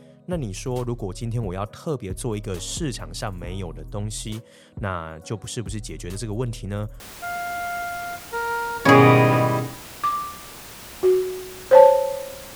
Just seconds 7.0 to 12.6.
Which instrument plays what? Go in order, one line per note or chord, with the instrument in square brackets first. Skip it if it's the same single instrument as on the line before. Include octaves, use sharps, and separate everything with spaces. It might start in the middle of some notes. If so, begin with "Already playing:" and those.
[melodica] F5
A#4
[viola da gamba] G#2 B2 D#3 [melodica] G3 E4 D#5 [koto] C#4 G#4
[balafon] D6
F#4
C5 C#5 A5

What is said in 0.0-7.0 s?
那你说，如果今天我要特别做一个市场上没有的东西，那就不是不是解决的这个问题呢？